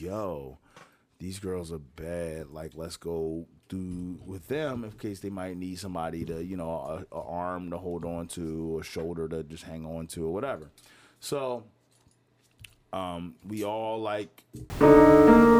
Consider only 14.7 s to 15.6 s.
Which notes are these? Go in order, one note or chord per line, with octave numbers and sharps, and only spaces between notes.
D3 D#4
A#3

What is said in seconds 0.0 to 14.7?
yo, these girls are bad. Like, let's go do with them in case they might need somebody to, you know, a, a arm to hold on to, a shoulder to just hang on to, or whatever. So, um, we all like